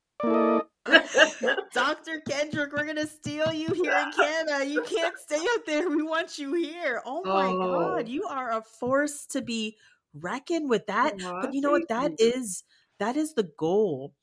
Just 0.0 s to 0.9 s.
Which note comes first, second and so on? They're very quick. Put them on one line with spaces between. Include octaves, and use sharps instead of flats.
D5 A#3 E4 A4 D#5